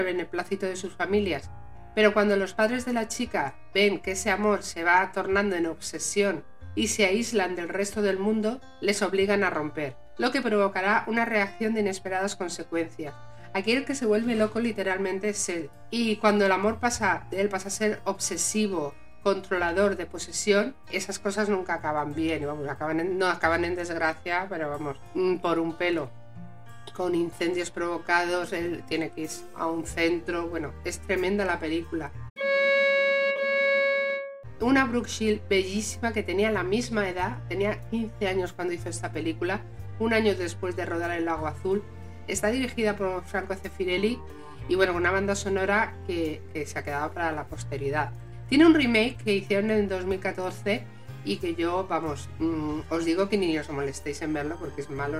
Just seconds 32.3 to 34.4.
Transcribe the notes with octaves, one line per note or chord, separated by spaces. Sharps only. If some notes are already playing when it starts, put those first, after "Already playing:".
C#5
C#5